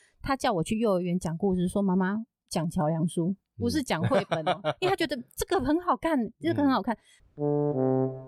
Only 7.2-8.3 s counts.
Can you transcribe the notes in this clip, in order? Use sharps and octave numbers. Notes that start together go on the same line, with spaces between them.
D3
C3